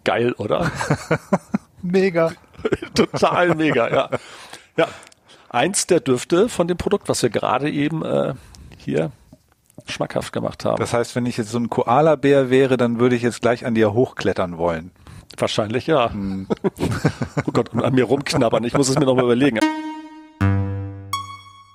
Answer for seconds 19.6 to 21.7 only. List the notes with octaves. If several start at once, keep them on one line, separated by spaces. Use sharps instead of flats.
D#4
G2
C#6